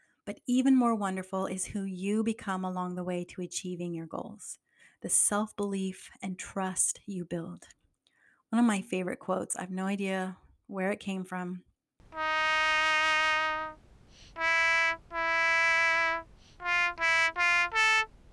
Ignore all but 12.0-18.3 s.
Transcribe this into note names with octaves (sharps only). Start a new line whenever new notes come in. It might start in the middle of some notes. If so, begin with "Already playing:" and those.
D#4
E4
E4
F4
E4
F4
A4